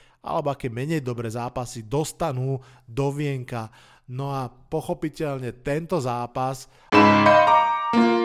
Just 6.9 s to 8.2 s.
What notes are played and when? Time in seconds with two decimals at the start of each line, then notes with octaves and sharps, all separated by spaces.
6.92 C#2 G#2 D#4 B5 E7
7.26 D#5 F5 B5 C6 G6 C#7
7.47 A#5 D6
7.93 A#3 F4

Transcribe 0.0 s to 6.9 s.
alebo aké menej dobré zápasy dostanú do vienka. No a pochopiteľne tento zápas